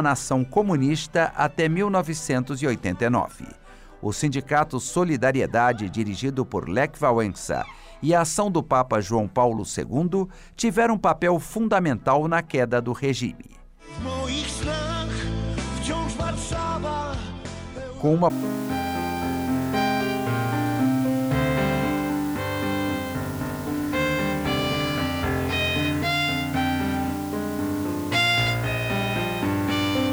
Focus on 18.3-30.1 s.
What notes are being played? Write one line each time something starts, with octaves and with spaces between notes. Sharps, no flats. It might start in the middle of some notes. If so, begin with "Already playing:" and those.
Already playing: C3 F3 D#4
G#3
F2 G5
F3
F1
C3
G#3 G5
G4
A#2 G5
D4
C3
C4
D2 C5
G3
D3
D4
G2 C5
G3
F2
G1
G1
D3
D#2 C5
G3
F1 D5
D3
F2
F1
F1 D#5
D3
D3 F5
F2
F2 G5
G3
D3
G#3
G2
F3
A#2 F5
A#1
A#1 D#5
G3
F3
G2
G2 D5
C4